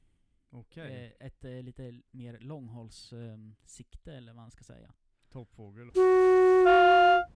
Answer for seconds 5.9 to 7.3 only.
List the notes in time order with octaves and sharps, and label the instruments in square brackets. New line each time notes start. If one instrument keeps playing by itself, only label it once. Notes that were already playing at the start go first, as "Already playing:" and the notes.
[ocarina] F#4
[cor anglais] F5